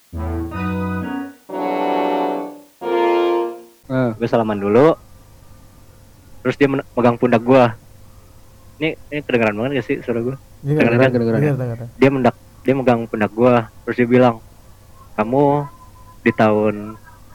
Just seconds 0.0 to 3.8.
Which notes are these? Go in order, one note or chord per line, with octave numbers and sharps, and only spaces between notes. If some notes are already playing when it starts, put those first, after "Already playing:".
E2 A2
F#2 D#4 B4 D#6
B3 C#4 A#4
F2 B2 E3 F#3 G3 D4
F2 A#3 F4